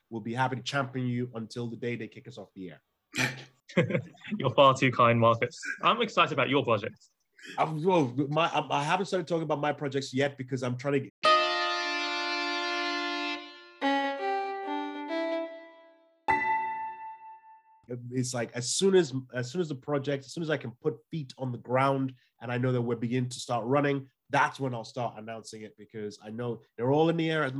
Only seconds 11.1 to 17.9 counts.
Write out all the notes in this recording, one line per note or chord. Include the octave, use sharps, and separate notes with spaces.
D4 F4 D#5
C#4
G4
D4
E4
A5 B6